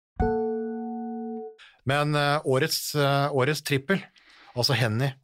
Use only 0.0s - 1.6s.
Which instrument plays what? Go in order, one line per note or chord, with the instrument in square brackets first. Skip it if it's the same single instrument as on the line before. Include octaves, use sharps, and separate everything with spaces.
[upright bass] A#3 [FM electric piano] A4 F#5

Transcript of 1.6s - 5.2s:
men eh, årets, eh, årets trippel, altså Henny